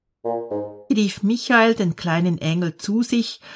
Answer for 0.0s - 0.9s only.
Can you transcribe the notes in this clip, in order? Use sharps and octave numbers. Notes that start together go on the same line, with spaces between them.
A#2
G#2